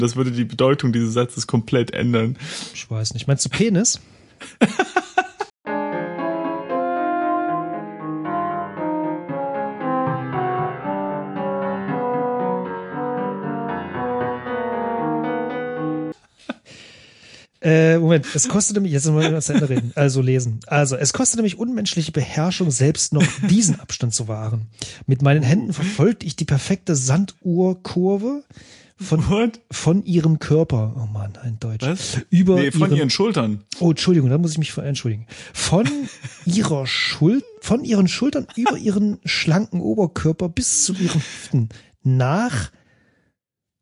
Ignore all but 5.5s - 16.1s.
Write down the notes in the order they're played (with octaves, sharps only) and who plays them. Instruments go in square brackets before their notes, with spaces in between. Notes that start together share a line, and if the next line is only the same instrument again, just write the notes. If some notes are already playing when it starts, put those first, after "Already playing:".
[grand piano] G#3 [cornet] D4
[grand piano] F3
[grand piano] C#4 [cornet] E4
[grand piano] C#4
[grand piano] C4 [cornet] F4
[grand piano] D#4
D#4
E3
G#3
D#3
[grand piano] G2 [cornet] F4
[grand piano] G2
[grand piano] F3 [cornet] D#4
[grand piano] F3
[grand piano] C#3 [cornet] C#4
[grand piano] G#3
[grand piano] E3 [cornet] C4
[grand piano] C3
[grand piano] C#2 [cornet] F#4
[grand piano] C#2
[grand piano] G3 [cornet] D4
[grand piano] D3
[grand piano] G3 [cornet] C#4
[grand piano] G2
[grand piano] C#3 [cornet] B3
[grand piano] C#3
F#3
F#2
[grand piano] D3 [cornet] B3
[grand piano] G3
[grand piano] D3 [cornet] A#3
[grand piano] F2
[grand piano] B2 [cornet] B3
[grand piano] B2
[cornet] A#3 [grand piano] B3
[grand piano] G#3
D#3
B3
B3
D#3